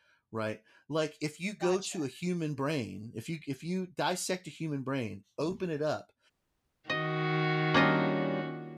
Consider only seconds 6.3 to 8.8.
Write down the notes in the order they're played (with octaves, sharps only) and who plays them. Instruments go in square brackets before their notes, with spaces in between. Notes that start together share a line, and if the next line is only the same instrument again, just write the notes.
[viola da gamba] D#3 F#4 [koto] D#5
[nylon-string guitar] G3 C#4 D4 [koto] A#3 F4 D#5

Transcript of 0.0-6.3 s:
right? Like if you go Gotcha. to a human brain, if you if you dissect a human brain, open it up,